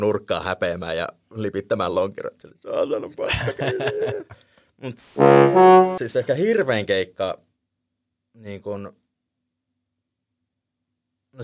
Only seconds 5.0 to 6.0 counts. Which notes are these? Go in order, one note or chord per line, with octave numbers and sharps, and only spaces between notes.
C#2
F#3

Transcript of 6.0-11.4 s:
siis ehkä hirvein keikka, niin kuin, no